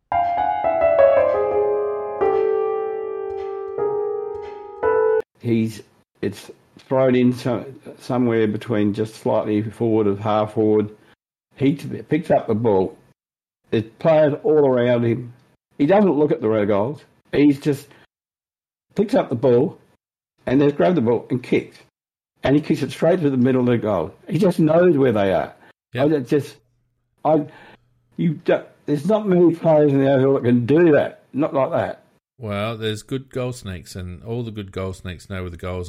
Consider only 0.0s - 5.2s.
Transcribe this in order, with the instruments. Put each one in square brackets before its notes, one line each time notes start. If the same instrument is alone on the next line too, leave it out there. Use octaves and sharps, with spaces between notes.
[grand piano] F5 G5
F#5 G#5
E5 F#5
D5 E5
C#5 D#5
C5 D5
G#4
G#4
G4 A4
G#4 A#4
A4 B4